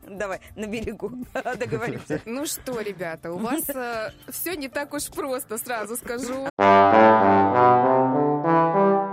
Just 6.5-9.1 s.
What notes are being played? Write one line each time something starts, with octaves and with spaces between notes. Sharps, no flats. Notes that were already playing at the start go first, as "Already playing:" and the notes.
G2
A2
G2
B2
C3
D3
E3
G3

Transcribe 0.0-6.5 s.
Давай, на берегу. Договоримся. Ну что, ребята, у вас все не так уж просто, сразу скажу.